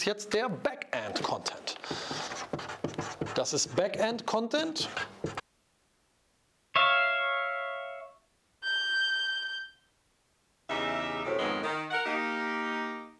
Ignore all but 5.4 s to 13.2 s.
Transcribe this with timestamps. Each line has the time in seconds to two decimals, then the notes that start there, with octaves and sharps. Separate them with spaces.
6.76 C#5 E5 F5
8.64 G6
10.70 E2 C#3 D#4 G4 E5
11.25 F#2 A2 C3
11.39 F2 G#2 D#3 F#3 G#3 B3
11.64 D#3
11.91 A#4 F#5
12.05 A#3 D#4 G4